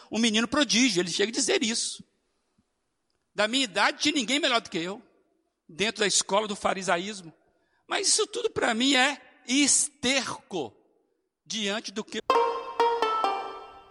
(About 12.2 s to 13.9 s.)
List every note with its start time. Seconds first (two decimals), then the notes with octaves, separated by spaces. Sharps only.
12.30 C5
12.35 A#4
12.80 A#4
13.02 A4
13.24 G4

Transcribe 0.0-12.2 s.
um menino prodígio. Ele chega a dizer isso. Da minha idade tinha ninguém melhor do que eu, dentro da escola do farisaísmo. Mas isso tudo para mim é esterco diante do que